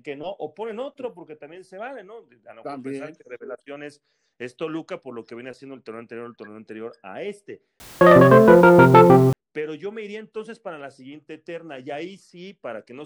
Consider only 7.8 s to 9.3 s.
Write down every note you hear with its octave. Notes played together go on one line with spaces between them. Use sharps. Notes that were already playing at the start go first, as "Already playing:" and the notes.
F3 C#5
D#5
D5
C3
C#5
A3 C5
F3 B4
F3 A#4
C3 A#4
F3 A4
C3 G4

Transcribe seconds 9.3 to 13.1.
Pero yo me iría entonces para la siguiente eterna, y ahí sí, para que no